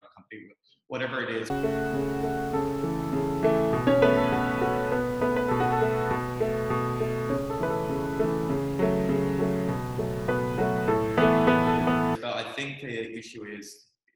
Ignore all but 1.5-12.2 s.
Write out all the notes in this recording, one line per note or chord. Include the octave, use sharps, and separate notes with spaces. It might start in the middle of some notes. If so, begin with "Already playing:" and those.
Already playing: C#3 F#4
A3
C#3
A3
C#3 A4
E3 A3
C#3
E3 A3
B2
C#4 C#5
A3 B3 B4
A4
B2 F#4
A3 F#4
B2 B3 B4
A3 B3 B4
B4
B2 A4
F#4
A4
A3
B2
A3
B2
A3
C#3 C#4 C#5
A4
E3 A3 B4
A4
C#3
E3 A3
C#3
F#3 A3
C#3
F#3 A3
B2
F#3 A3
B2 B3 B4
F#3 A3 F#4
A2 A4
E3 A3 B3 B4
A2 B3 B4
A4
E3 A3
B3 B4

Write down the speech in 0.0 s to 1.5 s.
company, whatever it is.